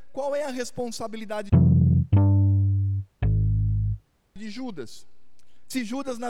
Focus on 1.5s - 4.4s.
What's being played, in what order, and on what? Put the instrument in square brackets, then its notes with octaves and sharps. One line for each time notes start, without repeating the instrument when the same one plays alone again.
[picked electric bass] F2 C3 E3 F#3
G2 D4
G#1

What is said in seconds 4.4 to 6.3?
de Judas? Se Judas, na